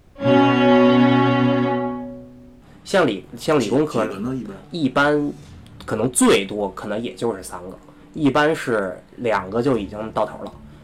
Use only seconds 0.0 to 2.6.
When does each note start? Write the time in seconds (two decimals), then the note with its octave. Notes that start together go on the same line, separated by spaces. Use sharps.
0.22 B2 C#4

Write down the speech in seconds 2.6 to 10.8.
像理像理工科？一般一般可能最多可能也就是三个，一般是两个就已经到头了。